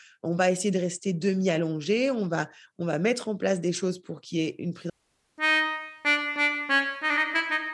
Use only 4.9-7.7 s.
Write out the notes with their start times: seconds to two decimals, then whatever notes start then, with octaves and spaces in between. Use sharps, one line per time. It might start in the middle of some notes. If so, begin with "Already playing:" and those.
5.40 D#4
6.05 D4
6.37 D4
6.69 C#4
7.02 D#4
7.09 D4
7.17 D#4
7.35 E4
7.51 D#4